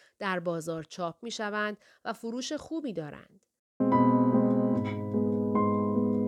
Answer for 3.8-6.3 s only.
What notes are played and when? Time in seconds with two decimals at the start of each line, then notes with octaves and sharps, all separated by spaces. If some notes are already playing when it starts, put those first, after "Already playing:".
Already playing: B2 G#3 C4
3.92 B2 B5
4.32 G#3 C4
4.73 G#2
5.14 G#3 B3
5.54 G#2 C6
5.95 G#3 B3